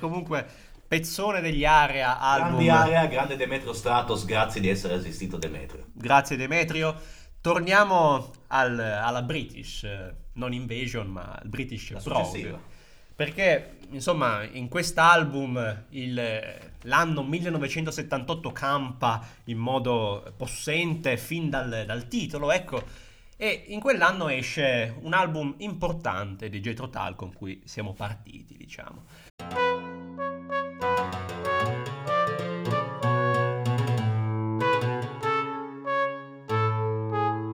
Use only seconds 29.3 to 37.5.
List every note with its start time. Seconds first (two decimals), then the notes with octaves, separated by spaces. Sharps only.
29.39 F2
29.51 F#2
29.56 F2 B4
30.19 C#5
30.50 C#5
30.81 F#2 B4
30.97 F#2
31.12 F#2
31.29 F2
31.44 F#2 C#5
31.60 A2
31.66 B2
31.86 C#3
32.07 F3 D5
32.27 D3
32.39 F3
32.65 B2
32.71 C#3 D5
33.02 B2 C#5
33.34 B2
33.65 B2
33.78 C#3
33.87 B2
33.98 A2
34.60 C#3 B4
34.73 C#3
34.81 B2
35.02 C#3
35.23 C#3 A4
35.86 C#5
36.49 A2 A4
37.12 G#4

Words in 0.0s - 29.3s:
Comunque, pezzone degli Area album. Grandi area, grande Demetrio Stratos, grazie di essere esistito Demetrio. Grazie Demetrio. Torniamo al- alla British, non Invasion, ma al British La Prog. Perché, insomma, in quest'album il- l'anno 1978 campa in modo possente fin dal, dal titolo, ecco. E in quell'anno esce un album importante di Jethro Tull con cui siamo partiti, diciamo.